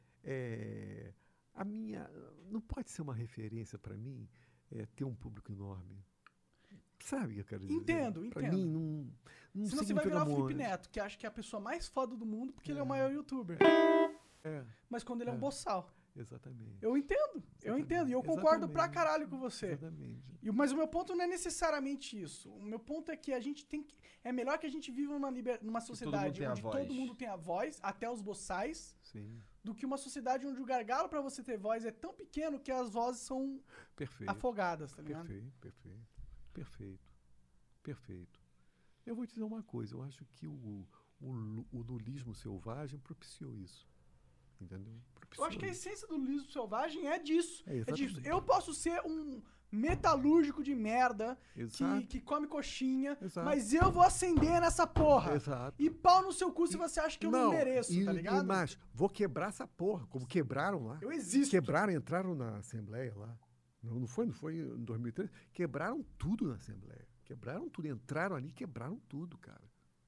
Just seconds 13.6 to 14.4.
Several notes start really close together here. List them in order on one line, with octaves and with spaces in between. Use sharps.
G4 E4 D#4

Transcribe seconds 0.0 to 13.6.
é, a minha não pode ser uma referência para mim é, ter um público enorme. Sabe o que eu quero dizer? Entendo, Pra entendo. mim, não. não Senão você vai virar o. Felipe Neto, que acha que é a pessoa mais foda do mundo porque ele é o maior youtuber.